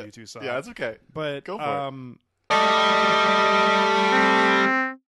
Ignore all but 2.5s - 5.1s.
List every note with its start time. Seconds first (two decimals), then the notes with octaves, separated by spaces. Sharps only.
2.51 G3 A3 D5 D#5
4.12 C4